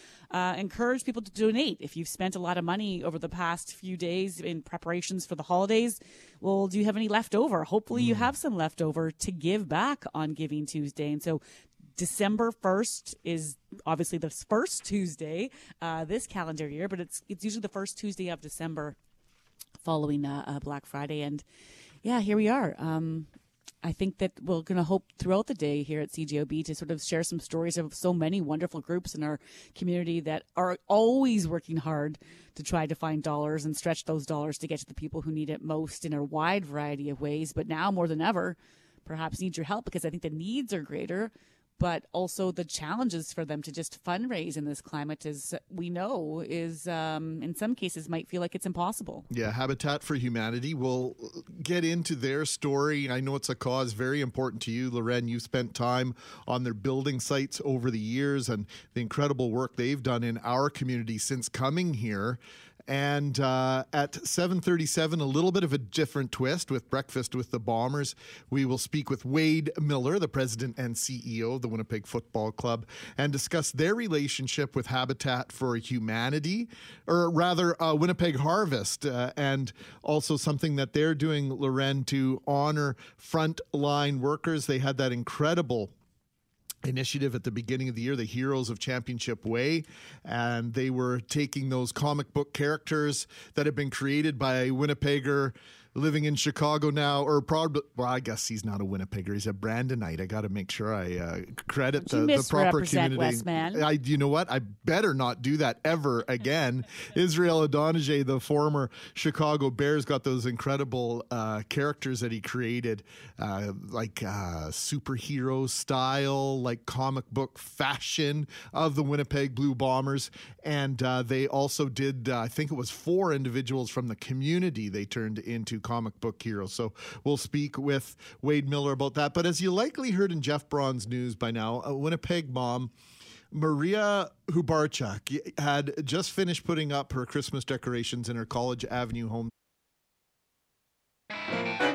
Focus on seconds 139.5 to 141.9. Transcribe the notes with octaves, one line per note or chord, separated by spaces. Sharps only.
G#3 E4
A2 F3 A#3
G5 A5
F#2 C#3 C4 D4 D#4 F#4 B4 F#7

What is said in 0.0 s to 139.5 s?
uh, encourage people to donate. If you've spent a lot of money over the past few days in preparations for the holidays, well, do you have any left over? Hopefully, you have some left over to give back on Giving Tuesday. And so, December 1st is obviously the first Tuesday uh, this calendar year, but it's it's usually the first Tuesday of December following uh, uh Black Friday. And yeah, here we are. Um, I think that we're going to hope throughout the day here at CJOB to sort of share some stories of so many wonderful groups in our community that are always working hard to try to find dollars and stretch those dollars to get to the people who need it most in a wide variety of ways. But now more than ever, perhaps need your help because I think the needs are greater but also the challenges for them to just fundraise in this climate is we know is um, in some cases might feel like it's impossible. Yeah habitat for humanity will get into their story. I know it's a cause very important to you loren. You spent time on their building sites over the years and the incredible work they've done in our community since coming here and uh, at 7:37, a little bit of a different twist with breakfast with the Bombers. We will speak with Wade Miller, the president and CEO of the Winnipeg Football Club, and discuss their relationship with Habitat for Humanity, or rather, uh, Winnipeg Harvest, uh, and also something that they're doing, Loren, to honor frontline workers. They had that incredible initiative at the beginning of the year, the Heroes of Championship Way, and they were taking those comic book characters that had been created by Winnipegger living in Chicago now, or probably, well, I guess he's not a Winnipegger. He's a Brandonite. I got to make sure I uh, credit the, the, proper community. Westman. I, you know what? I better not do that ever again. Israel Idonije, the former Chicago Bears, got those incredible uh, characters that he created, uh, like uh, superhero style, like comic book fashion of the Winnipeg Blue Bombers. And uh, they also did, uh, I think it was four individuals from the community they turned into comic book heroes. So we'll speak with Wade Miller about that. But as you likely heard in Jeff Braun's news by now, a Winnipeg mom. Maria Hubarchuk had just finished putting up her Christmas decorations in her College Avenue home